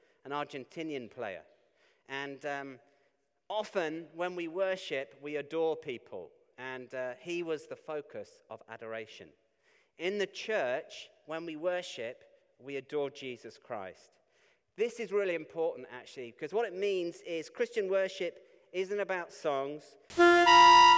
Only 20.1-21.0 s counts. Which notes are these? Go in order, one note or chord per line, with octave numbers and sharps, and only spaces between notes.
F4
A#5 B5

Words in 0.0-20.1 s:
an Argentinian player. And um, often when we worship, we adore people. And uh, he was the focus of adoration. In the church, when we worship, we adore Jesus Christ. This is really important, actually, because what it means is Christian worship isn't about songs.